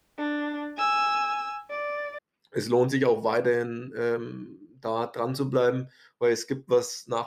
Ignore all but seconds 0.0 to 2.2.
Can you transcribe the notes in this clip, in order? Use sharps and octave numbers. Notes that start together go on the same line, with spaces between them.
D4
G#5 E6
D5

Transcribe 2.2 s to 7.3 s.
es lohnt sich auch weiterhin ähm, da dran zu bleiben, weil es gibt was nach